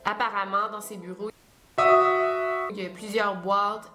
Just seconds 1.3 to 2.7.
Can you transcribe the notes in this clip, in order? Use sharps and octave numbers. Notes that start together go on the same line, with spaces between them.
F#4 E5 D#6